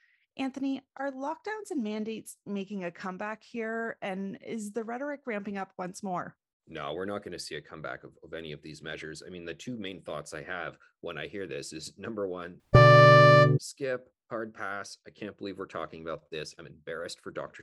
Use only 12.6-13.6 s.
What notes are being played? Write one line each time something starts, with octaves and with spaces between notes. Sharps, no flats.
B2 D3 D5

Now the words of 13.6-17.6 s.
skip, hard pass. I can't believe we're talking about this. I'm embarrassed for Dr.